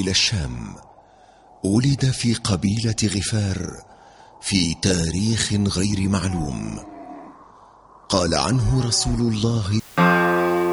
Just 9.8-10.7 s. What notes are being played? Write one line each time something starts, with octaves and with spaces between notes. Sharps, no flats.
F2 F3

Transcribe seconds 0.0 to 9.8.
إلى الشام ولد في قبيلة غفار في تاريخ غير معلوم. قال عنه رسول الله